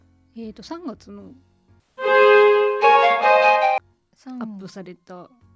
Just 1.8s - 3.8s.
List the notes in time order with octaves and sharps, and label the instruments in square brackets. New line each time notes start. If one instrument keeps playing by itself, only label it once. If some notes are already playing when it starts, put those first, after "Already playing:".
[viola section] G#4 C5
[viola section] A#4 C#5 [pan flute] G#5
[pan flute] F5
[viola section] C5 D#5 [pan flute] G#5
[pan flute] G#5
G5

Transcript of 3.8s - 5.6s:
アップされた